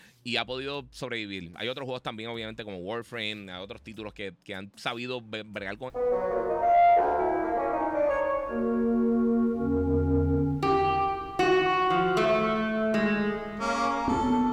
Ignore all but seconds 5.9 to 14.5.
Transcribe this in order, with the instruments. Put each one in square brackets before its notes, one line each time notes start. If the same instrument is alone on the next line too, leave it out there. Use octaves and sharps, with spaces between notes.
[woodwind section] B3
F#3
A#2
D#4
F5
D2
E4
A#3
C#4
D#4
D4
C#5
[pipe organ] A#3 F#4 A#4
E2 D3 C#4 A#4
[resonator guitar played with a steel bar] G4
F#4
F3
A3
G#3
[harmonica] A#3 C#4
[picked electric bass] B3 [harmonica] A4